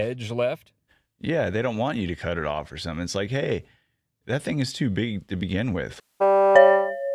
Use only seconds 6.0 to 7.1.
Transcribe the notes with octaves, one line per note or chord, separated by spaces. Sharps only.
G3
C#5